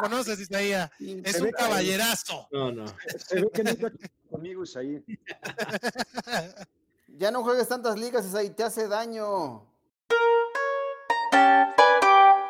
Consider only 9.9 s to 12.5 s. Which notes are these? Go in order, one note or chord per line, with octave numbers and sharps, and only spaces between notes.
A#4
C#5
A#5
C#4 G4 A5
B4 D5 G#5
G4 D6